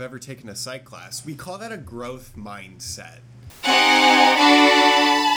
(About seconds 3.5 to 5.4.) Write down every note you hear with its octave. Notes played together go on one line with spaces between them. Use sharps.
C4 D#4 G4 F#5 G#5
D4 F#4 A4 A5 B5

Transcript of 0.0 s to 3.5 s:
ever taken a psych class, we call that a growth mindset.